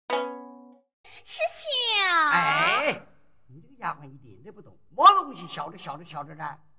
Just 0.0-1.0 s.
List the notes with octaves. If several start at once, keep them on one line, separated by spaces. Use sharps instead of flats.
B3 C#4